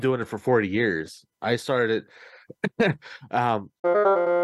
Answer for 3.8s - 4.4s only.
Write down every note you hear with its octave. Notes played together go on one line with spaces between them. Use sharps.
F3
G#3
G3
F3
F3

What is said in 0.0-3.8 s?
doing it for 40 years. I started it, um